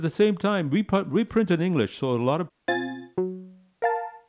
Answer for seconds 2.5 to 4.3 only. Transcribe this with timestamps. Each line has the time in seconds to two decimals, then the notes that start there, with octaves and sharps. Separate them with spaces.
2.68 B2 C4 F4 G#5 A6
3.18 F#3
3.82 A#4 F5 A5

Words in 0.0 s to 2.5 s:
the same time, we put, we print in English so a lot of